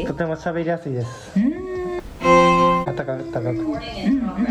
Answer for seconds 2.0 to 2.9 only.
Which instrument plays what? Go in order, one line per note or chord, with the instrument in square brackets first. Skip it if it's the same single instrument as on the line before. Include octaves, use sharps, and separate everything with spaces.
[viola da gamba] F3 C4 C5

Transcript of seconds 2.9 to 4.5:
あったかく。うん